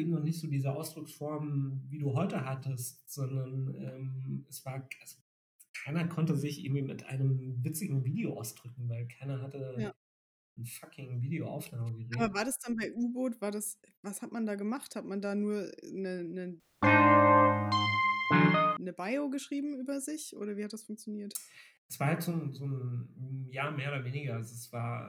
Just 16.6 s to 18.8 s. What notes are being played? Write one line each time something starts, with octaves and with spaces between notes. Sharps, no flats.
G#2 D4 D#4 C5
C6
D3 E3 F#3
D#5